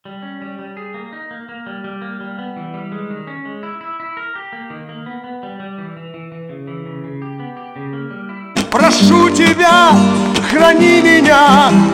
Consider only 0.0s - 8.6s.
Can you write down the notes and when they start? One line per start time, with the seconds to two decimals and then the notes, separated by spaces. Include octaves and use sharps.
0.05 G3
0.23 C#4
0.42 G3
0.59 G3
0.77 G#4
0.94 A#3
1.12 D#4
1.31 A#3
1.49 A#3
1.67 G3
1.84 G3
2.02 A#3
2.21 G3
2.39 B3
2.56 E3
2.74 G3
2.92 G#3
3.10 D#3
3.27 C#4
3.45 G#3
3.63 E4
3.81 E4
4.00 E4
4.17 A#4
4.35 G4
4.53 A#3
4.70 D#3
4.89 A#3
5.06 B3
5.24 B3
5.43 G3
5.60 G3
5.78 E3
5.97 E3
6.14 E3
6.32 E3
6.49 C#3
6.67 E3
6.86 C#3
7.04 C#3
7.22 G4
7.39 B3
7.57 G4
7.76 C#3
7.93 A#3
8.10 G3
8.29 E4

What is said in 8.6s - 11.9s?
Прошу тебя, храни меня